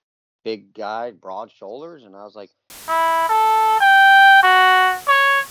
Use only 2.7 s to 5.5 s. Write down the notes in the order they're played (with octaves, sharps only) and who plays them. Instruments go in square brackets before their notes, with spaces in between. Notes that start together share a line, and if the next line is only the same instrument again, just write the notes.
[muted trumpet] E4
A4
G5
F#4
C#5